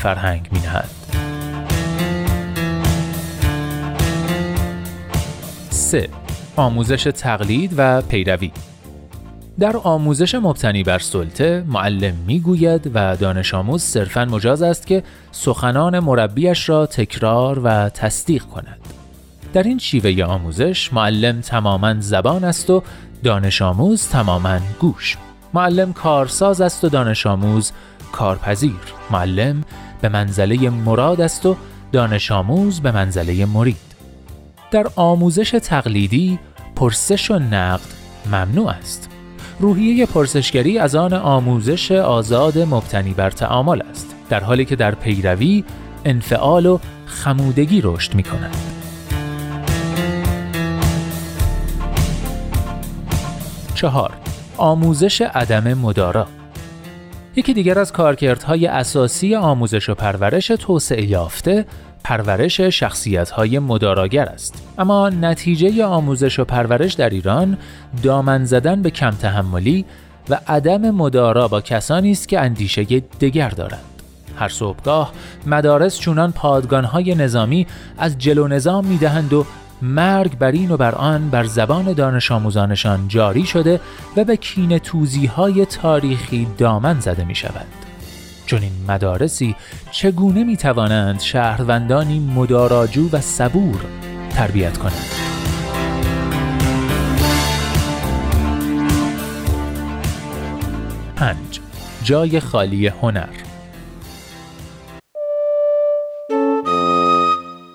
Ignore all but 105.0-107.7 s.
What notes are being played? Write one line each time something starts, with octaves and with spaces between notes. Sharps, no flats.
D5
C#4 A4
F2 D#6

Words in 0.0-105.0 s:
فرهنگ می نهد. 3. آموزش تقلید و پیروی در آموزش مبتنی بر سلطه معلم می‌گوید و دانش آموز صرفا مجاز است که سخنان مربیش را تکرار و تصدیق کند. در این شیوه آموزش معلم تماما زبان است و دانش آموز تماما گوش. معلم کارساز است و دانش آموز کارپذیر. معلم به منزله مراد است و دانش آموز به منزله مرید. در آموزش تقلیدی پرسش و نقد ممنوع است. روحیه پرسشگری از آن آموزش آزاد مبتنی بر تعامل است در حالی که در پیروی انفعال و خمودگی رشد می کند. چهار آموزش عدم مدارا یکی دیگر از کارکردهای اساسی آموزش و پرورش توسعه یافته پرورش شخصیت های مداراگر است اما نتیجه آموزش و پرورش در ایران دامن زدن به کم تحملی و عدم مدارا با کسانی است که اندیشه دگر دارند هر صبحگاه مدارس چونان پادگانهای نظامی از جلو نظام می‌دهند و مرگ بر این و بر آن بر زبان دانش آموزانشان جاری شده و به کین توزی های تاریخی دامن زده می شود. چون این مدارسی چگونه می توانند شهروندانی مداراجو و صبور تربیت کنند؟ پنج جای خالی هنر